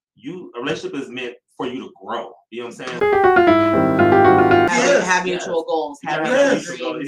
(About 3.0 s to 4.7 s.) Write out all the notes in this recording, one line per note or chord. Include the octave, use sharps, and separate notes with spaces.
G#4
G4
F#4
F4
G#2 E4
D#3 G3 C4
G#2 F4
G4
D#3 G3 C4 F#4
F4
F4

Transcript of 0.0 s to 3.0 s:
You a relationship is meant for you to grow. You know what I'm saying?